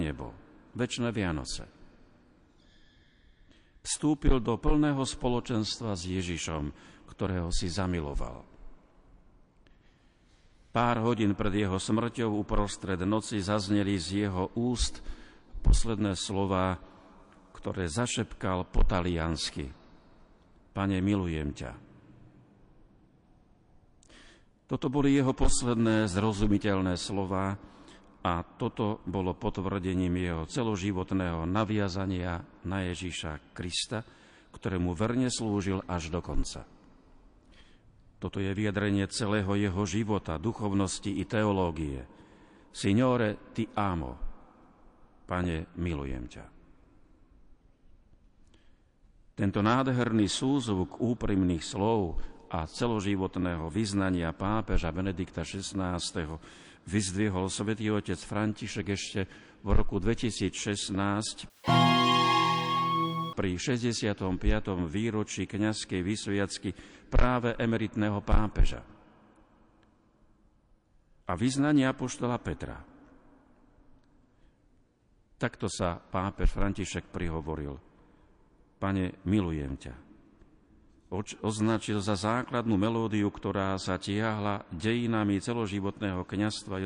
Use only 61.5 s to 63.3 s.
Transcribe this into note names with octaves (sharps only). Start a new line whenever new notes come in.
B2 E3 F5 G#5 A#5 C6 C#6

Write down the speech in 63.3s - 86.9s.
pri 65. výročí kňazskej vysviacky práve emeritného pápeža a vyznania apoštola Petra. Takto sa pápež František prihovoril. Pane, milujem ťa označil za základnú melódiu, ktorá sa tiahla dejinami celoživotného kňastva